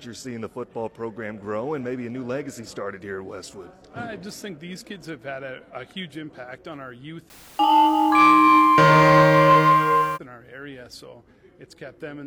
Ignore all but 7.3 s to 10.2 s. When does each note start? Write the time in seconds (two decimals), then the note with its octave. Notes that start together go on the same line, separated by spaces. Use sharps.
7.59 D#4 G#5 A5
8.12 C6 D6 D7
8.78 D#3 C#5
9.55 A#4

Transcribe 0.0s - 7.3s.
you're seeing the football program grow and maybe a new legacy started here at Westwood. I just think these kids have had a, a huge impact on our youth